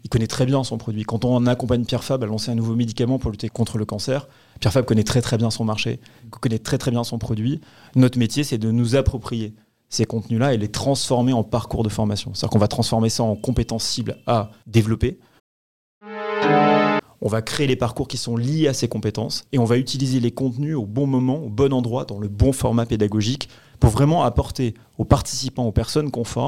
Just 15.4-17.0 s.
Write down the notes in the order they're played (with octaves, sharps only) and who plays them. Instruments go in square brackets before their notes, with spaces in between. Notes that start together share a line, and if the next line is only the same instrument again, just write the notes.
[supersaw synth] G#3 A4
[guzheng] D3 D#3 B3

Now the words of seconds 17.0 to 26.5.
on va créer les parcours qui sont liés à ces compétences et on va utiliser les contenus au bon moment, au bon endroit, dans le bon format pédagogique pour vraiment apporter aux participants, aux personnes qu'on